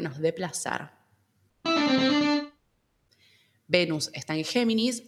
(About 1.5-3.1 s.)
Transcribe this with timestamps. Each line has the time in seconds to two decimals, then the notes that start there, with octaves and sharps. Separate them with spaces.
1.66 E4
1.76 D4
1.87 C4
1.99 C4
2.09 D4
2.21 D4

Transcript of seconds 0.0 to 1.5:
nos dé placer.